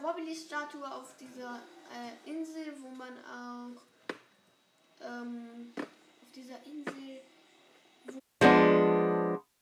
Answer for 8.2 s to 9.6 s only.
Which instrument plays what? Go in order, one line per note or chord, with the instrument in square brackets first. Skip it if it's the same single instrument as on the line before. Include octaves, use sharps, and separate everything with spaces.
[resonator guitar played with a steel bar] F3 G#3 B3 D4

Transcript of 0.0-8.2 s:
Wobbly-Statue auf dieser äh, Insel, wo man auch ähm, auf dieser Insel, wo